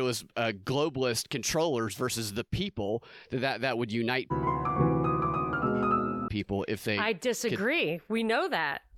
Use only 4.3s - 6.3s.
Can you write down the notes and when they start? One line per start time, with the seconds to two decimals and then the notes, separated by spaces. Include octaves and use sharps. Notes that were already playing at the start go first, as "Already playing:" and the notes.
Already playing: D2 C3 E3 B5
4.43 B5
4.47 C6
4.65 D6
4.75 D2 C3 E3 C#6
5.04 D#6
5.22 D6
5.34 D#6
5.53 F6
5.62 B2 G#3 B3 E6
5.83 D#6
5.91 E6